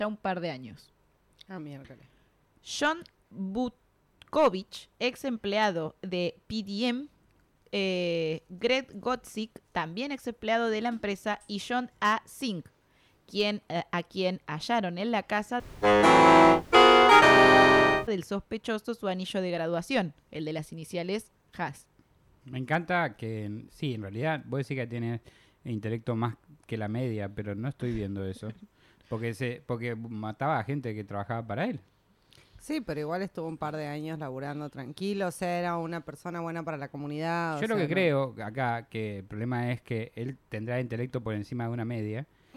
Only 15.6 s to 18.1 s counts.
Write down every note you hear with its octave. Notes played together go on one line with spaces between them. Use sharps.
G#2
F2 A2 E3 F#3 C4 E4
B3 F4 F#4 G#4 A#4 C5
D#3 G3 G#4 A#4
F2 G#2 C3 G3 G4 D#5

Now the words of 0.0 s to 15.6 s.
un par de años. Ah, miércoles. John Butkovich, ex empleado de PDM, eh, Greg Gotzik, también ex empleado de la empresa, y John A. Singh, quien, eh, a quien hallaron en la casa